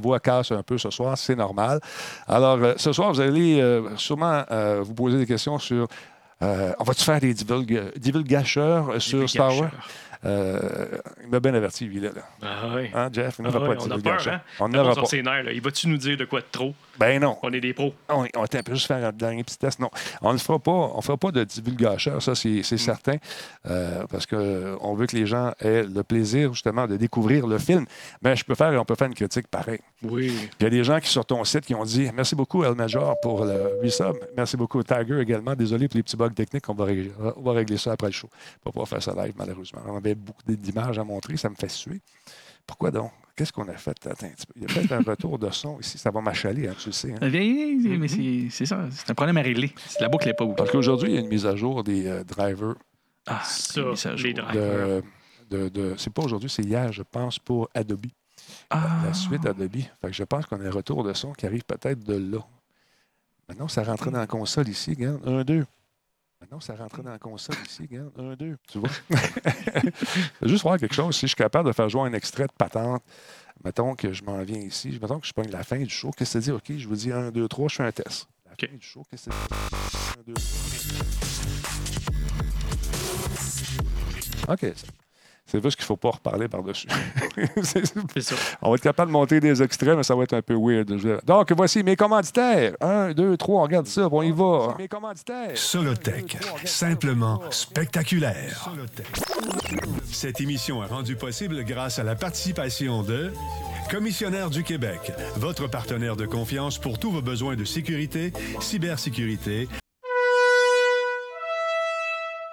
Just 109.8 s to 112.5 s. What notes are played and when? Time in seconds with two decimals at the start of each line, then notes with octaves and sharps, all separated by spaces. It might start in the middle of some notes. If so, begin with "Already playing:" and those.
110.05 B4
111.33 E5